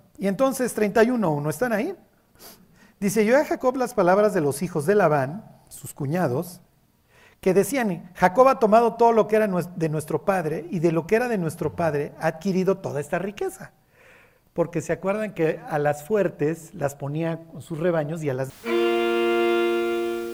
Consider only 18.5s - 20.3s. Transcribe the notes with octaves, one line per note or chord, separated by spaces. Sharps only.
A#3 F4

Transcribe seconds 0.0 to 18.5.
y entonces 31.1, ¿están ahí? Dice, yo a Jacob las palabras de los hijos de Labán, sus cuñados, que decían, Jacob ha tomado todo lo que era de nuestro padre y de lo que era de nuestro padre ha adquirido toda esta riqueza. Porque se acuerdan que a las fuertes las ponía con sus rebaños y a las